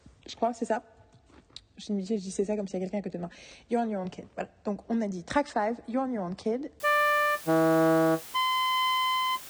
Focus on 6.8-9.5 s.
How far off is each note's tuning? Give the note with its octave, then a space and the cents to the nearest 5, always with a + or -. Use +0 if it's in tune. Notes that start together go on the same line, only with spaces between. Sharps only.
D5 +15
E3 -30
C6 -30